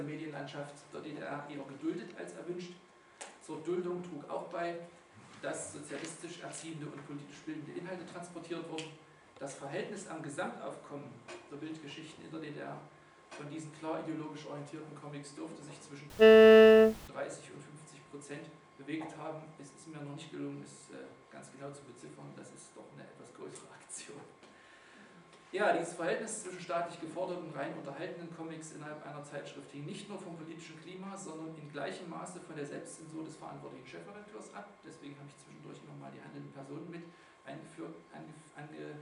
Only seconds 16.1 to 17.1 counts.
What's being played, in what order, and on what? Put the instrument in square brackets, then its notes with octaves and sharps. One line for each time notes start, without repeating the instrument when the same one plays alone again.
[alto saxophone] A3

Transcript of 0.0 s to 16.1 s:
Medienlandschaft der DDR eher geduldet als erwünscht. Zur Duldung trug auch bei, dass sozialistisch erziehende und politisch bildende Inhalte transportiert wurden. Das Verhältnis am Gesamtaufkommen der Bildgeschichten in der DDR von diesen klar ideologisch orientierten Comics dürfte sich zwischen